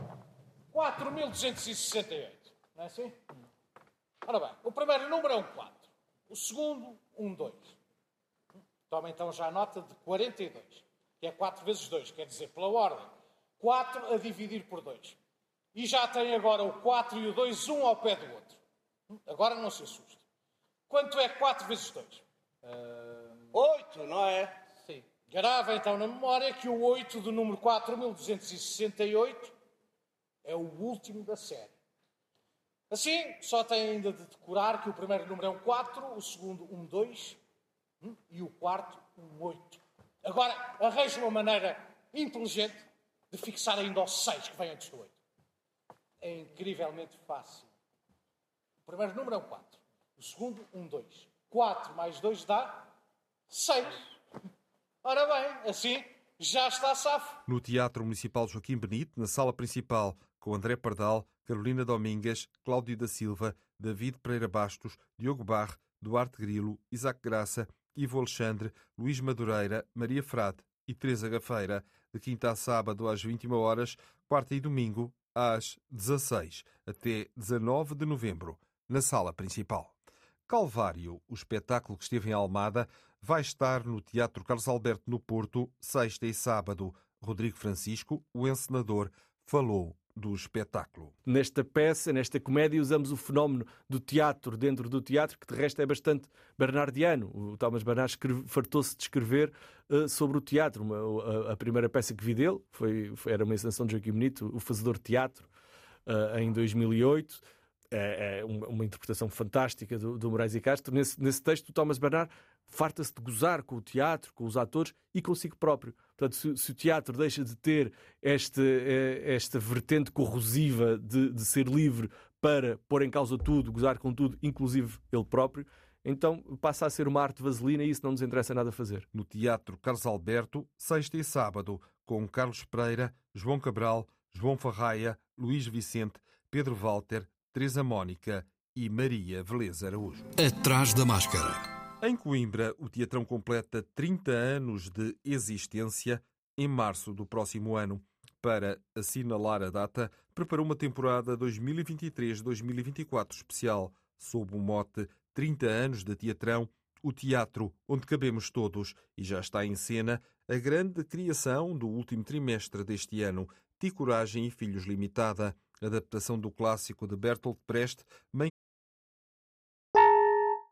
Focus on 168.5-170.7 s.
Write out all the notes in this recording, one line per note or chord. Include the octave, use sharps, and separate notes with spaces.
G#4 A5 A#5